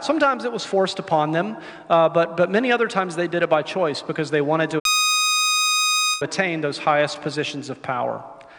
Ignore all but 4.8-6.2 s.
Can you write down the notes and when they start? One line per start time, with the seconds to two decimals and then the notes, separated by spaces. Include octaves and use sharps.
4.85 D#6